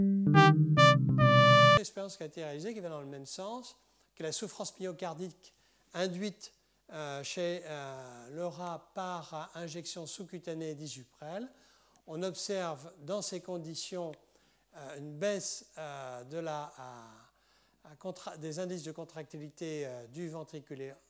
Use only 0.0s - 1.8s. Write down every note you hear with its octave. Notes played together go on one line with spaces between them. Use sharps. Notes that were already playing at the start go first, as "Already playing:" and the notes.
Already playing: G3
D3
D#3 G4
C3 D5
C3
B2 D5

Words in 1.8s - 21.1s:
expérience qui a été réalisée qui va dans le même sens, que la souffrance myocardique induite chez le rat par injection sous-cutanée d'isuprel. On observe dans ces conditions euh, une baisse euh, des indices de contractilité euh, du ventricule,